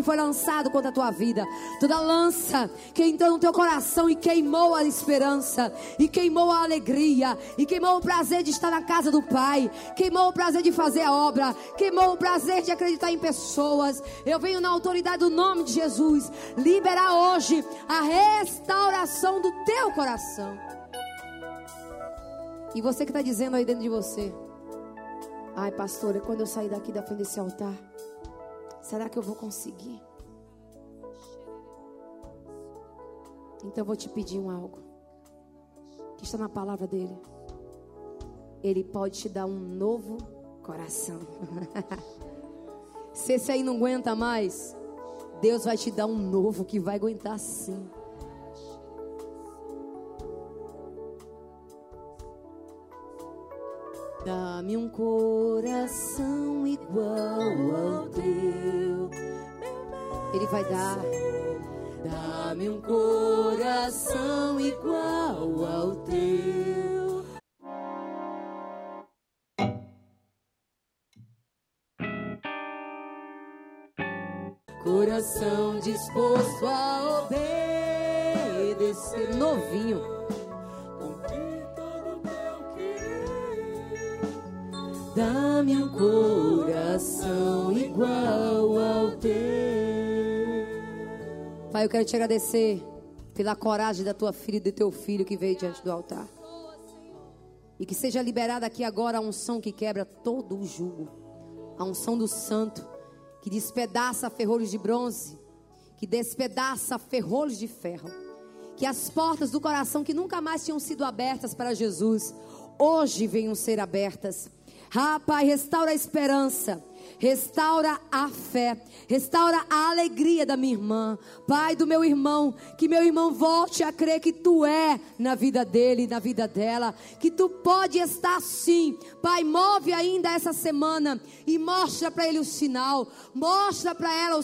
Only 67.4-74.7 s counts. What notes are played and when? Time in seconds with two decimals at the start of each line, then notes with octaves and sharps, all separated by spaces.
67.62 G3 C#4 D#4 F4
69.59 G2 B2 G3
72.00 B1 F2 G#3 E5
72.45 D4 D#4 G4
73.99 G2 F3 C#4 G4 A5